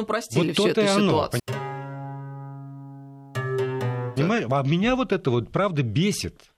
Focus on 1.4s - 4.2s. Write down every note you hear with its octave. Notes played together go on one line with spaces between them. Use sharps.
C3
C#3
C3
C3
B2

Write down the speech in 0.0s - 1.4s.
простили вот всю эту ситуацию.